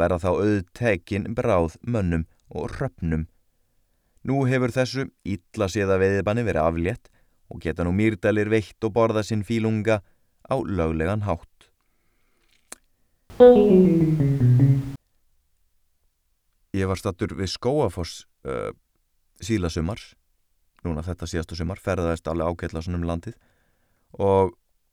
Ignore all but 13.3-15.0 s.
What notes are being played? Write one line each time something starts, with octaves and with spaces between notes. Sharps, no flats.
B3
G#3
F#3
E3
D#3
C#3
B2
C#3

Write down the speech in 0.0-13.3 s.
verða þá auðtekin bráð mönnum og röpnum. Nú hefur þessu ítla séða veiðbanni verið aflétt og geta nú mýrdalir veitt og borða sinn fílunga á löglegan hátt.